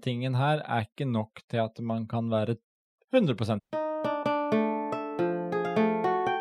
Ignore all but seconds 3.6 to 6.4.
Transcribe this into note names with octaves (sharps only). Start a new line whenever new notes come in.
D#4
D4
D4
A3
E5
F3
G#4
F5
A3
F#4
G5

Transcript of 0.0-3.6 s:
tingen her er ikke nok til at man kan være 100